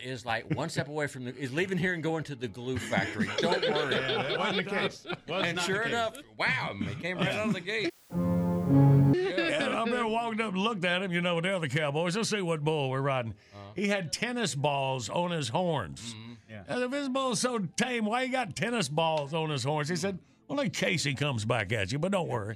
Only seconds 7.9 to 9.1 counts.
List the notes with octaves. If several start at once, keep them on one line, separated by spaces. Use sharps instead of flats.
G#1 F2 F3
F#2 A2 C#3 A3 C#4